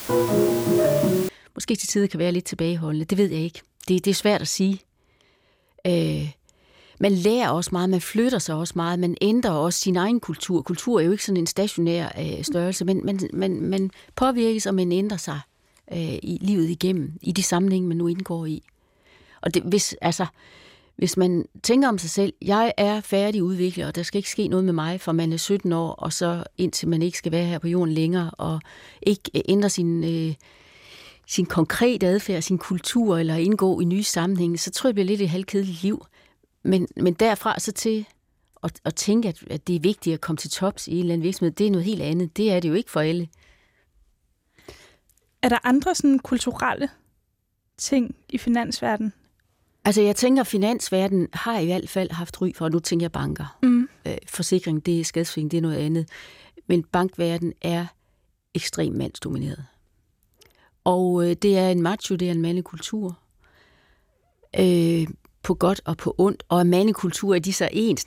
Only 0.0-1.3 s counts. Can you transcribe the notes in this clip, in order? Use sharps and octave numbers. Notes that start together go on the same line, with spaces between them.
A#2 B4
F3 G#3
A#2
F3 G#3
D#5
D3 D5
F#3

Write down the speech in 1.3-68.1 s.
måske til tider kan være lidt tilbageholdende, det ved jeg ikke. Det, det er svært at sige. Øh, man lærer også meget, man flytter sig også meget, man ændrer også sin egen kultur. Kultur er jo ikke sådan en stationær øh, størrelse, men man, man, man påvirkes, og man ændrer sig øh, i livet igennem, i de sammenhænge, man nu indgår i. Og det, hvis, altså, hvis man tænker om sig selv, jeg er færdig udviklet, og der skal ikke ske noget med mig, for man er 17 år, og så indtil man ikke skal være her på jorden længere, og ikke øh, ændre sin, øh, sin konkrete adfærd, sin kultur, eller indgå i nye sammenhænge, så tror jeg, det bliver lidt et halvkedeligt liv. Men, men derfra så til at, at tænke, at, at det er vigtigt at komme til tops i en eller anden virksomhed, det er noget helt andet. Det er det jo ikke for alle. Er der andre sådan kulturelle ting i finansverdenen? Altså jeg tænker, at finansverdenen har i hvert fald haft ry for, og nu tænker jeg banker. Mm. Øh, forsikring, det er skadsforsikring, det er noget andet. Men bankverdenen er ekstremt mandsdomineret. Og øh, det er en macho, det er en mandlig kultur. Øh, på godt og på ondt, og er mandekultur er de så ens?